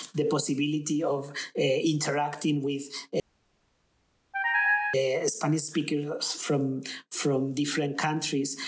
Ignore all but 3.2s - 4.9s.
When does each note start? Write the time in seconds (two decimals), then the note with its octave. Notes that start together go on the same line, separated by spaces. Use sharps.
4.35 G5
4.44 A#5
4.54 G#5